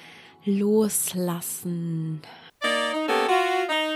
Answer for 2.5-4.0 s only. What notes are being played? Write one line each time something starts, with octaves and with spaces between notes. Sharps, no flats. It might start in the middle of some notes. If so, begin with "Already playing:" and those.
A#3 D#4 D5
D#4
A#3 B3 C#4 G4 A4
F4 F#4
D#4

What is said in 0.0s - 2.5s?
Loslassen,